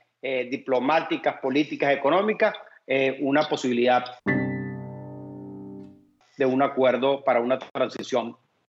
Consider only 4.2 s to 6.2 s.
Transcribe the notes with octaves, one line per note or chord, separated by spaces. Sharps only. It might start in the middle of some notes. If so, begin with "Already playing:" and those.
G1 C3 A6 B6